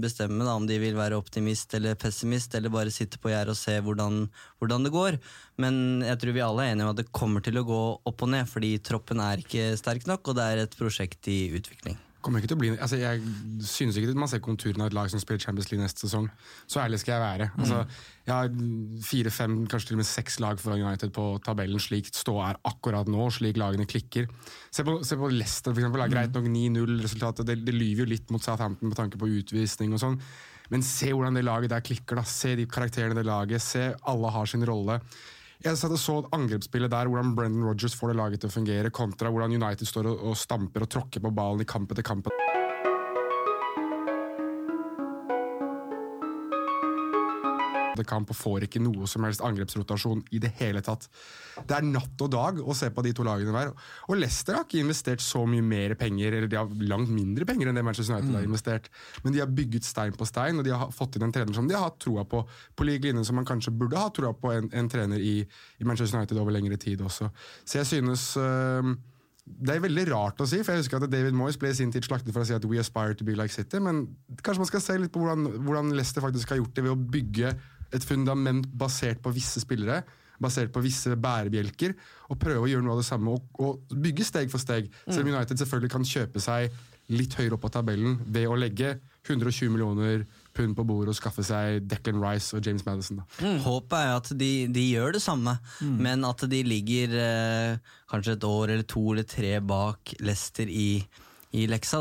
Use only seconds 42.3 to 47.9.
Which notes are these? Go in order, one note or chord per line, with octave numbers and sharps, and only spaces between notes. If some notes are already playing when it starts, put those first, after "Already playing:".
Already playing: B4
G#5
E5
F#4 F#5
E5
F#4 D#5
B4 D#5
C#6
G#4 D#6
B5
D#4 A5
D#5
C#5 E5
D#4
E4
C#4
B4 F#5
C#4
A4
D#4 E6
C#5 D#6
C#6
D#4 D#6
D#6
G#4 C#6
E6
C#4 D#6
B5
C#5 G#5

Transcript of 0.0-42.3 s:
bestemme da, om de vil være optimist eller pessimist, eller bare sitte på gjerdet og se hvordan, hvordan det går. Men jeg tror vi alle er enige om at det kommer til å gå opp og ned, fordi troppen er ikke sterk nok, og det er et prosjekt i utvikling. Kommer ikke til å bli, altså Jeg synes ikke man ser konturen av et lag som spiller Champions League neste sesong. Så ærlig skal jeg være. Altså, jeg har fire-fem, kanskje til og med seks lag foran United på tabellen, slik ståa er akkurat nå, slik lagene klikker. Se på, se på Leicester, eksempel. er Greit nok 9-0-resultatet. Det, det lyver jo litt mot Southampton med tanke på utvisning og sånn. Men se hvordan det laget der klikker. da. Se de karakterene i det laget. Se alle har sin rolle. Jeg satt og så angrepsspillet der, hvordan Brendan Rodgers får det laget til å fungere, kontra hvordan United står og, og stamper og tråkker på ballen i kamp etter kamp